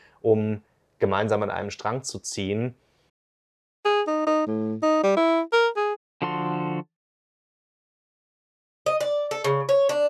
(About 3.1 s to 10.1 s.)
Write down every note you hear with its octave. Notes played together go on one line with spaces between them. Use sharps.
G#4
D#4
D#4
A2
D#4
G3
E4
A#4
G#4
D3 F3 F#4 A4 C6
D#5
D5
A4
C#3
C#5
D4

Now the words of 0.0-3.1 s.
um gemeinsam an einem Strang zu ziehen.